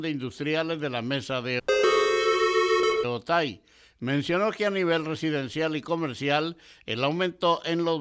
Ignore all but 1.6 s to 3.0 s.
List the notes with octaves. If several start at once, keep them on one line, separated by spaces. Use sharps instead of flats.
G#4 C5
F#4 A4
A4